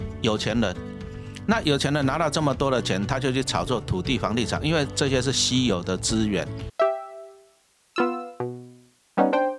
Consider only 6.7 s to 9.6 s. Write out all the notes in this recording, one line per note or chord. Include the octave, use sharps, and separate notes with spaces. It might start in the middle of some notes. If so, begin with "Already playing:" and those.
G4 E5
B3 F4 E6
B2
G3 B3 C#4 D#4
D4 C5 G5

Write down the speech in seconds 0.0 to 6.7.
有钱人。那有钱人拿到这么多的钱，他就去炒作土地、房地产，因为这些是稀有的资源，